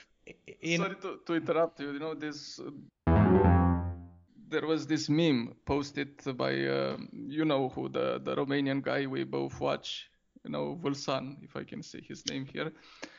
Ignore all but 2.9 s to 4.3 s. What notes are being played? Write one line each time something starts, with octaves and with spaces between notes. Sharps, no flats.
E2
G#2
F#2
G2
F2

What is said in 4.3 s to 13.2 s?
there was this meme posted by uh, you know who the the Romanian guy we both watch. You know, Vulsan, if I can say his name here.